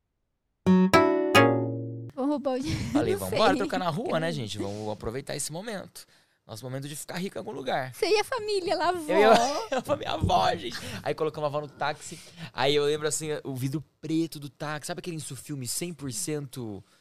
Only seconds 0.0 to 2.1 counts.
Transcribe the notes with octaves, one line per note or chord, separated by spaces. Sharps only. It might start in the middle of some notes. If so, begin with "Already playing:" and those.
F#3
D4 E4 F#4
A#2 C#4 G#4